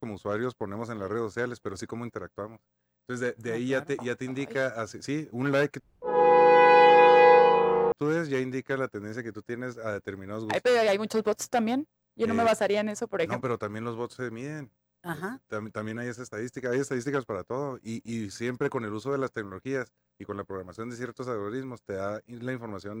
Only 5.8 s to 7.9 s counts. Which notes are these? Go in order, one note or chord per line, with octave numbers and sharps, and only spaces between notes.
D#2 D#3 F#3 G#4 B4